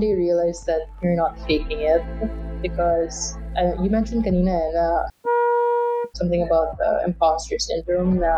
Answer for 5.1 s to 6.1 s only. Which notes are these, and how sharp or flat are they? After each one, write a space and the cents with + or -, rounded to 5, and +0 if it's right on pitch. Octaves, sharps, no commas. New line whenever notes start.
A#4 +40